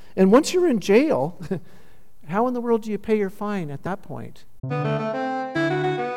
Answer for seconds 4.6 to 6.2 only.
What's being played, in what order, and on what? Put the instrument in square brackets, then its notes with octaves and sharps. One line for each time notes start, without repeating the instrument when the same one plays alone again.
[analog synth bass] C3
[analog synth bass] D3 [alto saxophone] B3
[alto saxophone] A3
A3
C4
[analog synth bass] D3 [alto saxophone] E4
[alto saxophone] F#4
F#4
B3